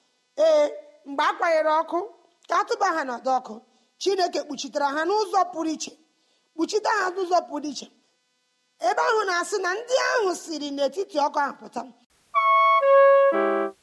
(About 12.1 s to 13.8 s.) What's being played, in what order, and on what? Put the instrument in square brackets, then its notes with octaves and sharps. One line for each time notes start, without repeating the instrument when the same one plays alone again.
[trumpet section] E5 C#6
C#5
G#3 E4 G4 C#5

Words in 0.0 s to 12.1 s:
ee mgbe a kwanyere ọkụ ka atụba ha n'ọdọ ọkụ chineke kpuchitere ha n'ụzọ pụrụ iche. Kpuchite ha n'ụzọ pụrụ iche. Ebe ahụ na-asị na ndị ahụ siri n'etiti ọkụ ahụ pụta